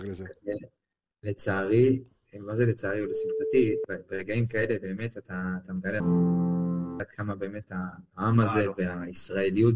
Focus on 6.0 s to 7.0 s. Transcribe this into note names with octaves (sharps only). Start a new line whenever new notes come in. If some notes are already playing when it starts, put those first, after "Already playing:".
Already playing: F2 C3 E3 F3 A3 C4